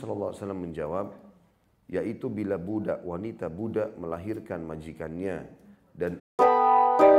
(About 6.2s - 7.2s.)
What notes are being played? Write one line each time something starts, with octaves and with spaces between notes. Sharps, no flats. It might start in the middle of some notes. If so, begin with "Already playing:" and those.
B3 A4 G5 B5
D#4 G4 D5